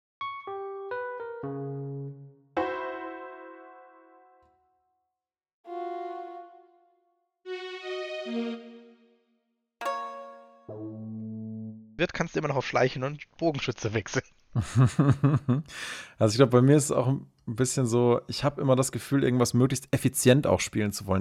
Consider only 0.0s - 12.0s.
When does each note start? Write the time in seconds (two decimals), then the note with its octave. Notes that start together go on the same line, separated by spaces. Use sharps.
0.21 C#6
0.47 G4
0.91 B4
1.20 A#4
1.43 C#3
2.57 E4 F#4 C5 B5
5.67 F4 F#4
7.44 F#4
7.80 D#5
8.24 A#3
9.81 A#3 C#5
10.68 A2